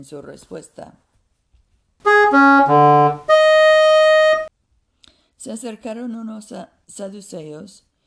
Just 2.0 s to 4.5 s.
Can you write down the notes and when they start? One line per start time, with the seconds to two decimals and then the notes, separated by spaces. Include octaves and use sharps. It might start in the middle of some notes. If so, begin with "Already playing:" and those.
2.06 G#4
2.32 C#4
2.68 D3
3.29 D#5